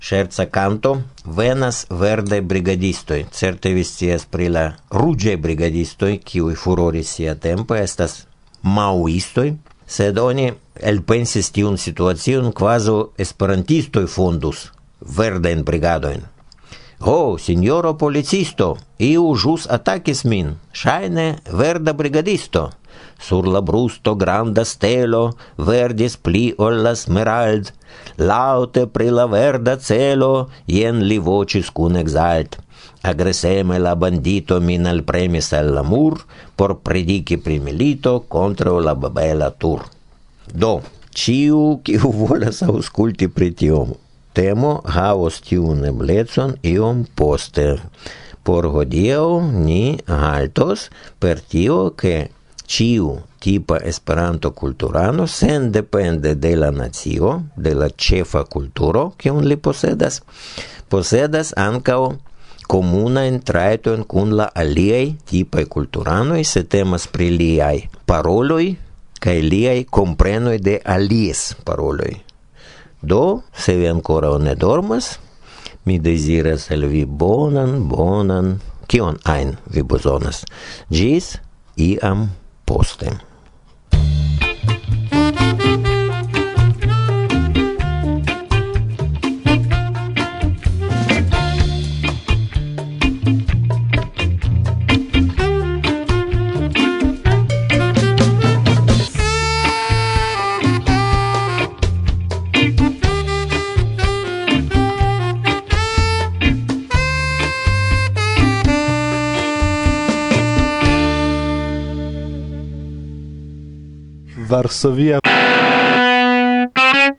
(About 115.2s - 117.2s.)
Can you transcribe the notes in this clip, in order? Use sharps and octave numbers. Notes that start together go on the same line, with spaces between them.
C3 E3 G3 A#3 B3
C4
C#4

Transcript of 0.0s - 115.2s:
ŝerca kanto venas verdaj brigadistoj. Certe vi scias pri la ruĝaj brigadistoj, kiuj furoris siatempe estas maoistoj, sed oni elpensis tiun situacion kvazaŭ esperantistoj fondus verdajn brigadojn. Ho, signoro policisto, iu jus atakis min, shaine verda brigadisto. Sur la brusto granda stelo verdis pli ol la smerald, laute pri la verda celo jen li vocis cun exalt. Agreseme la bandito min alpremis al la mur por prediki pri milito la babela tur. Do, ciu kiu volas ausculti pri tiomo. Temo havos tiun eblecon iom poste. Por hodiaŭ ni haltos per tio, che ciu tipa Esperanto culturano sen depende de la nacio, de la cefa culturo che un li posedas, posedas ancao comuna entraeton cun la aliei tipai culturanoi se temas pri liai paroloi cae liai comprenoi de alies paroloi. Do, se vi ancora ne dormas, mi desiras el vi bonan, bonan, kion ein vi bozonas. Gis, iam postem Varsovia